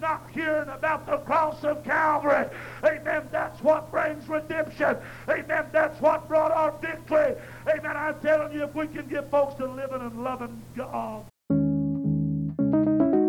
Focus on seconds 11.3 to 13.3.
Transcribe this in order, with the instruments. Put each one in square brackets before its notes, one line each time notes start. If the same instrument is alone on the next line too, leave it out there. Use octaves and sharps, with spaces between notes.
[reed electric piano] E2 D#3 G#3 C#4
E2 D#3 G#3
E2 C#3 G#3 C#4
D#4
D#4
C#4 E4
G#3 D#4 F#4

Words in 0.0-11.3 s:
not hearing about the cross of Calvary. Amen. That's what brings redemption. Amen. That's what brought our victory. Amen. I'm telling you, if we can get folks to living and loving God.